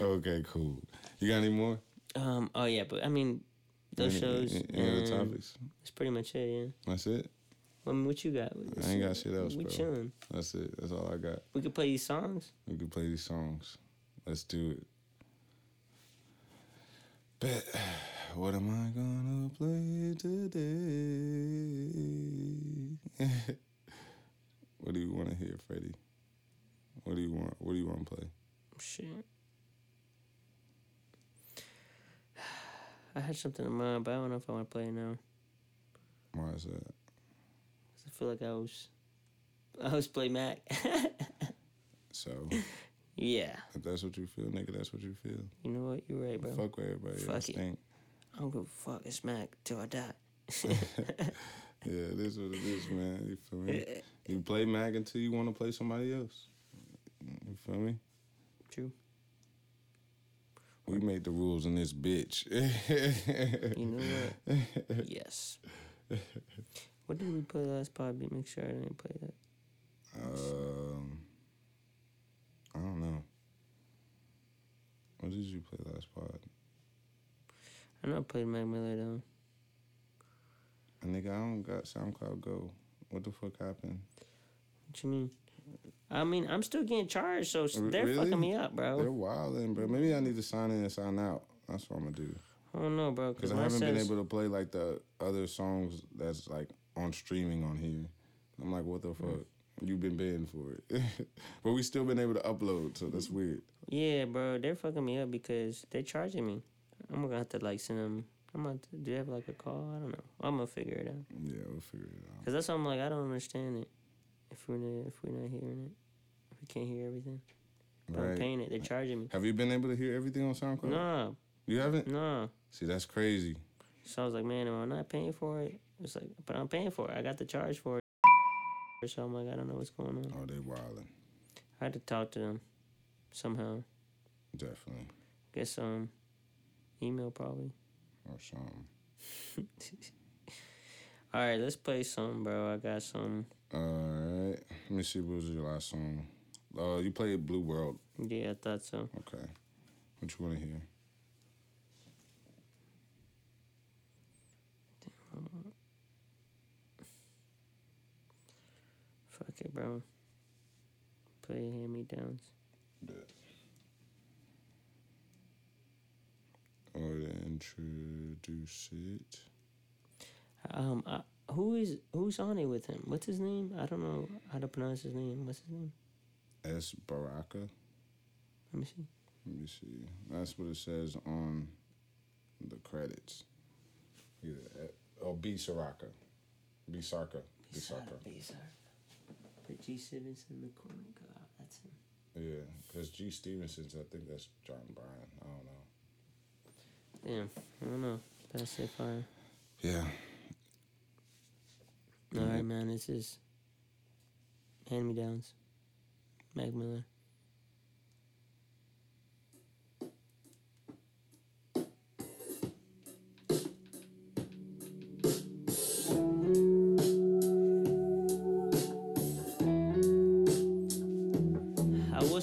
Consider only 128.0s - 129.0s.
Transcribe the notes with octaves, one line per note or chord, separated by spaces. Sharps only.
B5 D7